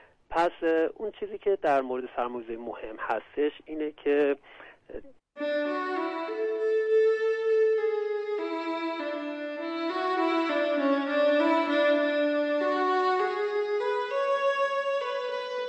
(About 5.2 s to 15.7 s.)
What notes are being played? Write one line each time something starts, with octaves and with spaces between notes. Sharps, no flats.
D4
F#4
E4
A4
A4
A4
A4
G#4
E4
D4
E4
F#4
E4
D4
C#4
D4
E4
D4
D4
F#4
G#4
B4
C#5
B4
B4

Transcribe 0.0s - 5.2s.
پس اون چیزی که در مورد سرمایه مهم هستش اینه که